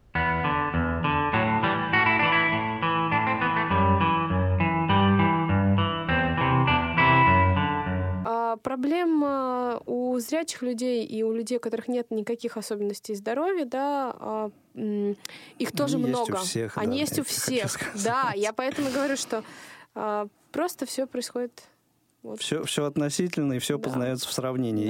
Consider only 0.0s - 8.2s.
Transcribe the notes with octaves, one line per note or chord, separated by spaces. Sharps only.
E2 B3
D3
E2
D3
A2 F#3
E3 G3
A2 F#4
E4
E3 D4
E4
A2
E3
A2 D4
C4
E3 B3
A3
F#2 G3
E3
F#2
E3
G2 G3
E3
G2
E3
E2 C4
C3 E3
E2 D4
C3 E3 E4
F#2
D3
F#2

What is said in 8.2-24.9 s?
А, Проблем э, у зрячих людей и у людей, у которых нет никаких особенностей здоровья, да, а, их тоже Они есть у много. всех, да, Они есть я у всех. Да, я поэтому говорю, что а, просто все происходит. Вот. Все, все относительно и все познается в сравнении.